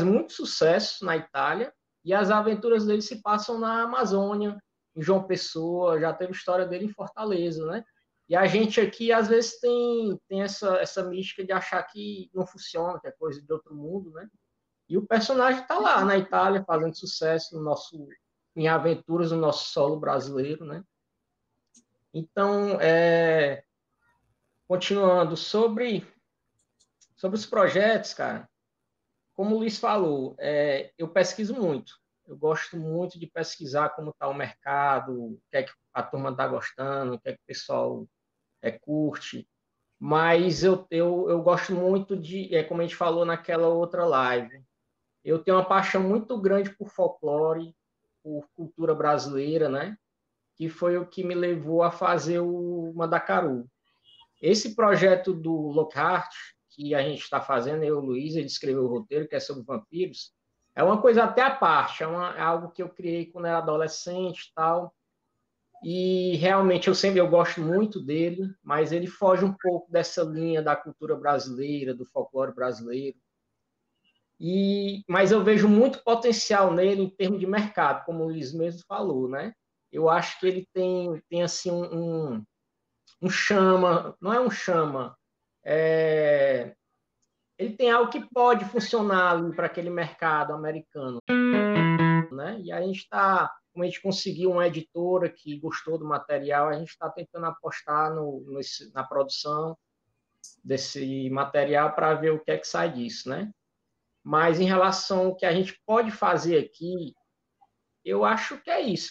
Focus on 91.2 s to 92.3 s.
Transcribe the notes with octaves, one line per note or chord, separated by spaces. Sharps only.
B3
G#3
E3
E3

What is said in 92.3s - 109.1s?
né? E a gente está, como a gente conseguiu uma editora que gostou do material, a gente está tentando apostar no, no, na produção desse material para ver o que é que sai disso, né? Mas em relação ao que a gente pode fazer aqui, eu acho que é isso,